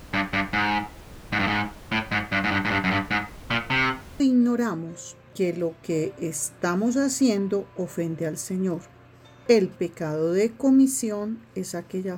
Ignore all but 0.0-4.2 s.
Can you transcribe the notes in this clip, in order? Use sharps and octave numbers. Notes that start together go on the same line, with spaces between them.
G2
G2
G#2
G#2
G2
G#2
A2
G#2
G2
G#2
G2
G#2
G2
F#2
G2
G#2
A#2
C3